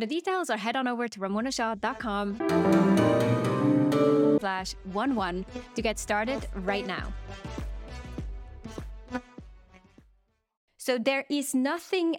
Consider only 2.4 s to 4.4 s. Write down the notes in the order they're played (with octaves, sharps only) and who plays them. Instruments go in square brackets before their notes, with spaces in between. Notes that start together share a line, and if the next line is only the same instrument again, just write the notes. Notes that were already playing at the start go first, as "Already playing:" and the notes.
Already playing: [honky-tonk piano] E4 G4
[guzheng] F2
[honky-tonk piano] G3
[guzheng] F2
[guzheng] A#2 [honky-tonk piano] D#4
[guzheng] B2
[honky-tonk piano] C4
[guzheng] C3
[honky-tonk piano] D3
[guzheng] D3 [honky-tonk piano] C#4
[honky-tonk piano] A3